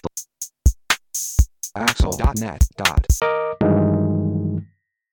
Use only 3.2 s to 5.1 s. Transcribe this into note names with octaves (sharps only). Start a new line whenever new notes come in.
A#4 D#5 D6
G2 D#3 E3 F#3 G#3 D#4